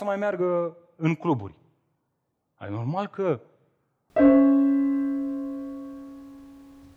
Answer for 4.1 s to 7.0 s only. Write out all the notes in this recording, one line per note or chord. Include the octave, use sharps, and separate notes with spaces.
C#4 C5 E5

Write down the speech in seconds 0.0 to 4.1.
mai meargă în cluburi. E normal că